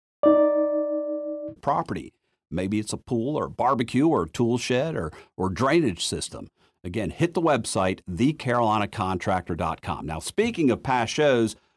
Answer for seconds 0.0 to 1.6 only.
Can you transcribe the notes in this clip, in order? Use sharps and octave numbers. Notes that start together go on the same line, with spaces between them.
D#4 D5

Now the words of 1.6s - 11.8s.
property maybe it's a pool or barbecue or tool shed or, or drainage system again hit the website thecarolinacontractor.com now speaking of past shows